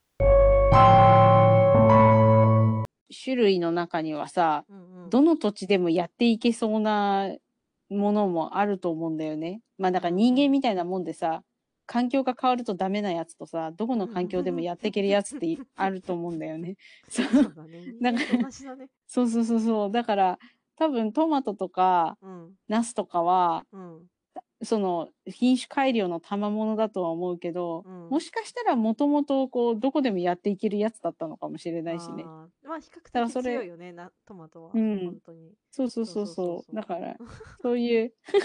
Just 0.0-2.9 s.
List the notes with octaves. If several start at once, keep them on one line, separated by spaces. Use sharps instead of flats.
G1 C#5
A2 D3 F3 G5 C6 E6
A2 A3
B5 C#6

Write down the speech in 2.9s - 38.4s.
種類の中にはさ、うんうんどの土地でもやっていけそうなものもあると思うんだよね。まあだから人間みたいなもんでさ、環境が変わるとダメなやつとさ、どこの環境でもやっていけるやつってあると思うんだよね。そうだね。か。そうそうそうそう。だから、多分トマトとかうんナスとかは、うんその品種改良の賜物だとは思うけど、うんもしかしたらもともとこう、どこでもやっていけるやつだったのかもしれないしね。あーまあ比較的だからそれ強いよねなトマトは、うん本当に。そうそうそうそう。だから、そういう、